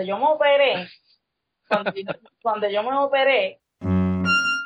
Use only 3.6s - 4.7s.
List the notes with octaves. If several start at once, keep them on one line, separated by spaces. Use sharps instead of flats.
F#2
F6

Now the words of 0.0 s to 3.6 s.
yo me operé, cuando, cuando yo me operé,